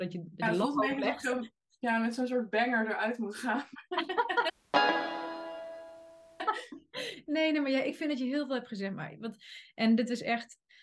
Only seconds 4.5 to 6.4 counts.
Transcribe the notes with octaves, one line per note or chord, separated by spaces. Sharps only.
B3 G#4 B4 F5 G#5
E4